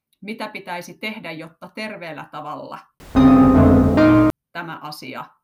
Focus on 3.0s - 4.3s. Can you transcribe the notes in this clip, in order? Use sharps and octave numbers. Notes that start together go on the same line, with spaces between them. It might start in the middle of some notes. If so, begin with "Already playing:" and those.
G1 E2 C#3 C4 D#6
F2 D3 G#3 A3 B3 C4
G1
A#2 D#4 C6 D6 F6